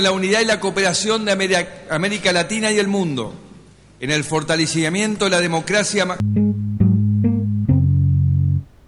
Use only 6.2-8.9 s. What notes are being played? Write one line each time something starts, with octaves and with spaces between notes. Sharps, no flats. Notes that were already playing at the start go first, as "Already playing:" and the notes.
Already playing: G#2
G#3
G#2 F#3
A#3
F#2 C#3 C4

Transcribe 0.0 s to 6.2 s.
la unidad y la cooperación de América Latina y el mundo, en el fortalecimiento de la democracia